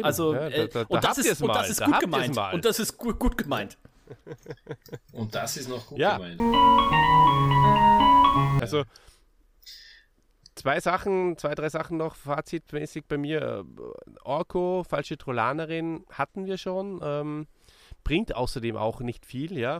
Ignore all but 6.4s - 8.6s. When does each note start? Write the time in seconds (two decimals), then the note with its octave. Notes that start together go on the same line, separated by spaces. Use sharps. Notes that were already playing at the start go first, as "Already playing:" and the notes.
Already playing: A#3
6.54 C#4 B5
6.78 C#6
6.91 D#3 A#5
7.03 B5
7.27 C#3 C#6
7.51 B5
7.64 G#3
7.76 A#5
8.00 C#4 B5
8.24 C#6
8.36 C#3